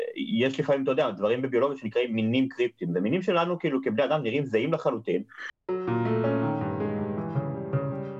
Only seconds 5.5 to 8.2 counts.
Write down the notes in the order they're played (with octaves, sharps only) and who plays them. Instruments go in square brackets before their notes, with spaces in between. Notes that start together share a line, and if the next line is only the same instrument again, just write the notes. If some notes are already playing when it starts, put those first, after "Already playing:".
[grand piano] F#3
A#2
A3
C#4
D#3
G2
G#3
G2
E3
C#3
G3
C#3
G3